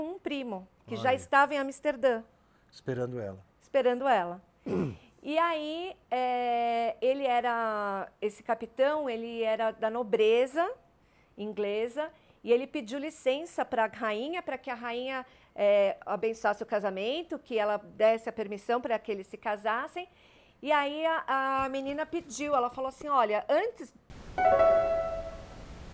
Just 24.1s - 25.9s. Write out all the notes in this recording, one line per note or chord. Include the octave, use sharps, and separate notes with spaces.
F#5
E5
C#5
E5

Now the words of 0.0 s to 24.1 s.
um primo, que Olha. já estava em Amsterdã. Esperando ela. Esperando ela. e aí, é, ele era, esse capitão, ele era da nobreza inglesa, e ele pediu licença para a rainha, para que a rainha é, abençoasse o casamento, que ela desse a permissão para que eles se casassem. E aí a, a menina pediu, ela falou assim: Olha, antes